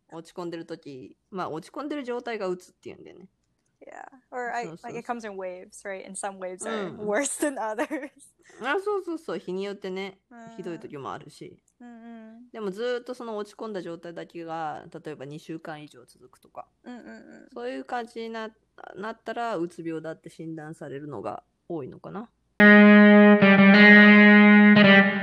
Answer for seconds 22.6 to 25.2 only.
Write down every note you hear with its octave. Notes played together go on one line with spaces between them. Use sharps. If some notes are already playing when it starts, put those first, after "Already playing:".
Already playing: G#3
G3
G3
G#3
G#3
G3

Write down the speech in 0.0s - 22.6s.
落ち込んでる時。まあ落ち込んでる状態がうつっていうんだよね。Yeah, or I So, so, like it comes in waves, right? And some waves are Mm. worse than others. あ、そうそうそう。日によってねうん、ひどい時もあるし。Mm-mm. でもずーっとその落ち込んだ状態だけが、例えば2週間以上続くとか、Mm-mm-mm. そういう感じにななったら、うつ病だって診断されるのが多いのかな。